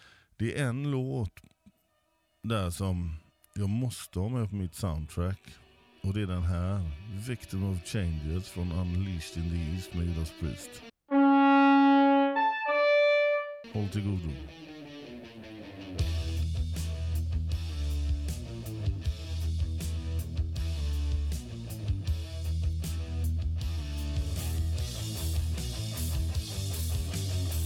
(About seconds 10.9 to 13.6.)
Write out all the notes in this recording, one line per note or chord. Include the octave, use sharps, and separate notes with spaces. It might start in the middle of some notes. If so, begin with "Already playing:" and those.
C#4
A5
D5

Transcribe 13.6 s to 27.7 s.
Håll till godo.